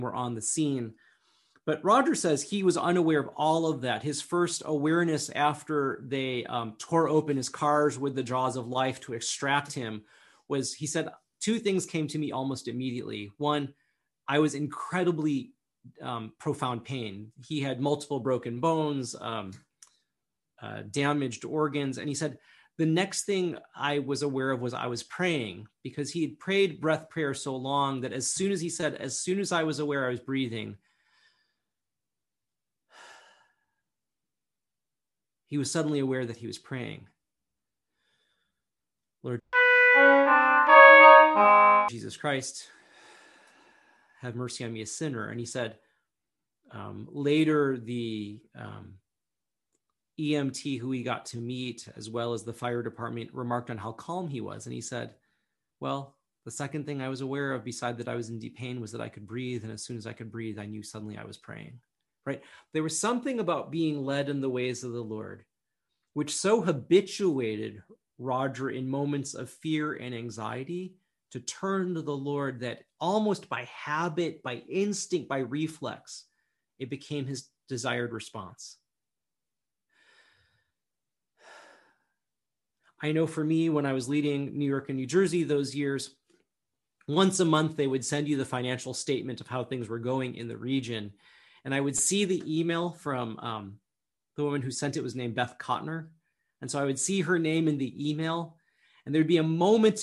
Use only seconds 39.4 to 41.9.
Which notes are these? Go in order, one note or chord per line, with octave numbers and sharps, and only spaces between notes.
B4
C#4
C4 D4
D#4 C#5
D#4
G#3 C4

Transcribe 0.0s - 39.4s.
were on the scene. But Roger says he was unaware of all of that. His first awareness after they um, tore open his cars with the jaws of life to extract him was he said, two things came to me almost immediately. One, I was incredibly um, profound pain. He had multiple broken bones, um, uh, damaged organs. And he said, the next thing I was aware of was I was praying because he had prayed breath prayer so long that as soon as he said, as soon as I was aware I was breathing, he was suddenly aware that he was praying. Lord